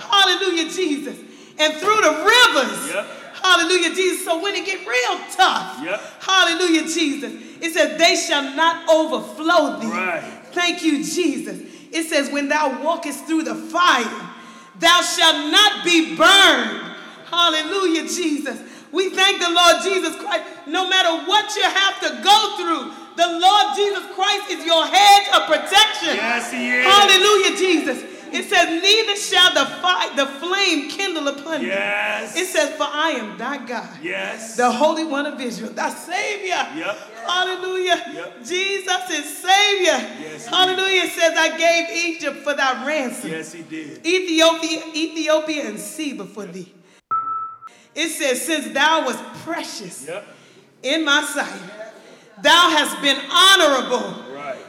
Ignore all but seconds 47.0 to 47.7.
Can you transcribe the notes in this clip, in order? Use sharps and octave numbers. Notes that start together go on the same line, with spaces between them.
E6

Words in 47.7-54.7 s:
It says, since thou was precious Yep. in my sight, thou hast been honorable, Right.